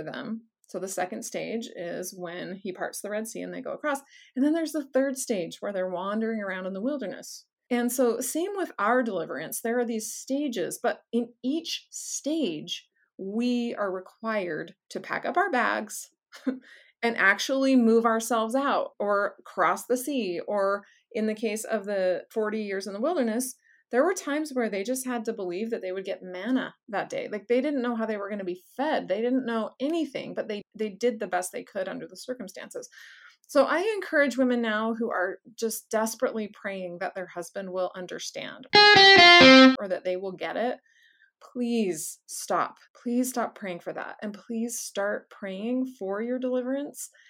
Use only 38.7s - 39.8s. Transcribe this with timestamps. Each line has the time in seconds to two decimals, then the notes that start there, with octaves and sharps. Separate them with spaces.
38.75 G#4
38.96 G4
39.18 F4
39.41 C4